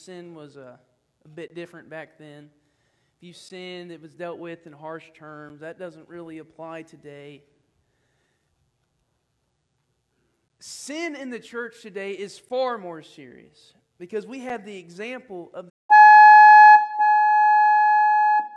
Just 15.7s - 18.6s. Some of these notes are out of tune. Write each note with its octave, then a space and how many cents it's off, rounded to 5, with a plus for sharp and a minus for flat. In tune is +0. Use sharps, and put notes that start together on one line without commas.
G#5 +35
G#5 +30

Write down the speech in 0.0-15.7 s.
Sin was a, a bit different back then. You sinned, it was dealt with in harsh terms. That doesn't really apply today. Sin in the church today is far more serious because we have the example of